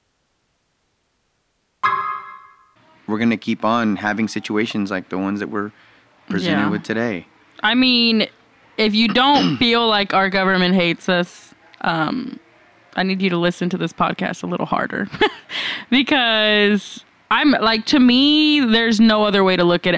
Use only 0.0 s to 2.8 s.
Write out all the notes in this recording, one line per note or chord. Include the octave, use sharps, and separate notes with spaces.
C6 C#6 D#6 E6 G#6 C7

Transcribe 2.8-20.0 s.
we're gonna keep on having situations like the ones that we're presented Yeah. with today. I mean, if you don't feel like our government hates us, um, I need you to listen to this podcast a little harder because I'm like to me, there's no other way to look at it.